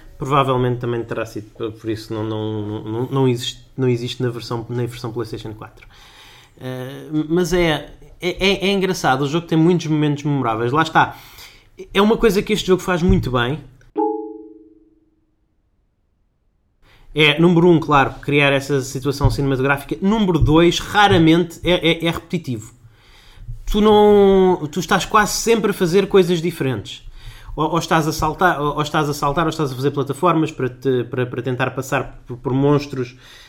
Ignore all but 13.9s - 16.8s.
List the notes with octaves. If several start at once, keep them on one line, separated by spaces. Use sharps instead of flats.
D#4 E4 G#4 A4 G#5 A5